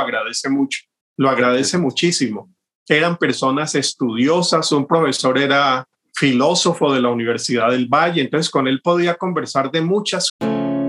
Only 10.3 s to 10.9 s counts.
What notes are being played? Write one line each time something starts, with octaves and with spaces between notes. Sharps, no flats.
C#3 F3 A3 C#4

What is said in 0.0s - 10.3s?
agradece mucho. lo agradece muchísimo. Eran personas estudiosas, un profesor era filósofo de la Universidad del Valle, entonces con él podía conversar de muchas